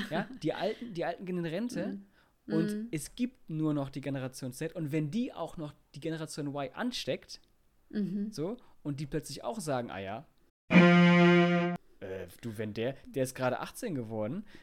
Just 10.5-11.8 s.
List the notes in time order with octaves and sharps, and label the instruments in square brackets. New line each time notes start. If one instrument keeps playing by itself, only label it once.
[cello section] F3